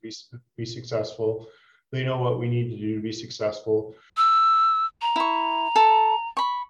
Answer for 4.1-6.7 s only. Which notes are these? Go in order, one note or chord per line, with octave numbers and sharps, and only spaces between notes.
E6
A#5
E4 C#6
A4
B5 C#6